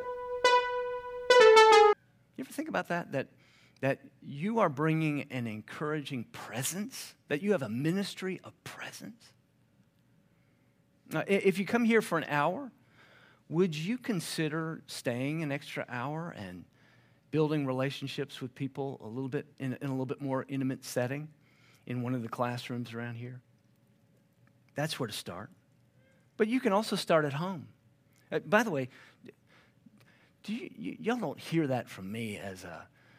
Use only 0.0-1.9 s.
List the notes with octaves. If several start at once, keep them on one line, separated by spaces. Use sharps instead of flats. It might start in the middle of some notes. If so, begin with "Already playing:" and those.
Already playing: B4
B4
B4
A4
A4
G#4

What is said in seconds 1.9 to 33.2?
You ever think about that? That, that you are bringing an encouraging presence, that you have a ministry of presence. Now, if you come here for an hour, would you consider staying an extra hour and building relationships with people a little bit in, in a little bit more intimate setting in one of the classrooms around here? That's where to start. But you can also start at home. Uh, by the way, do you, you, y'all don't hear that from me as a